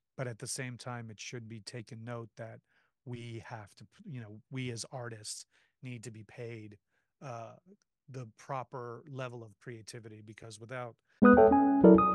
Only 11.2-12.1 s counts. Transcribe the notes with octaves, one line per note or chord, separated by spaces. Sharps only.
G#3 B3 B4 D#6 F#6
A4 C#5 E5 G5
C#4 G#5
F#3 E4 A4 A#4 D5
D#6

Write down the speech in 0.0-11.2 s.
But at the same time, it should be taken note that we have to, you know, we as artists need to be paid uh, the proper level of creativity because without